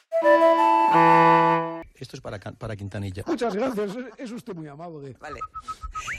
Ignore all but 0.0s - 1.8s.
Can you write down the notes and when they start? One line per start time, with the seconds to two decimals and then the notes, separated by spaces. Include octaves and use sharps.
0.13 E5
0.23 E4 D5
0.41 E5
0.58 A5
0.91 E3